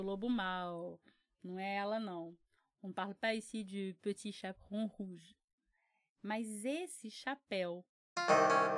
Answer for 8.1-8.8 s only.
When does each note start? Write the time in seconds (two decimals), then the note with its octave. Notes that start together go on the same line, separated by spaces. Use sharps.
8.17 F4
8.28 C2 C3 D#3 D#4
8.50 C#4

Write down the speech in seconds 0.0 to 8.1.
lobo mau. Não é ela, não. On parle pas ici du petit chaperon rouge. Mas esse chapéu